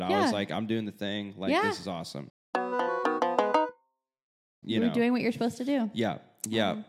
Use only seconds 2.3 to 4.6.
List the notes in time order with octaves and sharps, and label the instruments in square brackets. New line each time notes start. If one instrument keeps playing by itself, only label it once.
[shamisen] F#3 [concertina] B3
[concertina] B4
[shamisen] F3
[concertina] F#4
[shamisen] D#3 [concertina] B3
[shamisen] F3 [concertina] B3
[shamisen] G#3 [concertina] B4
[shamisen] D#4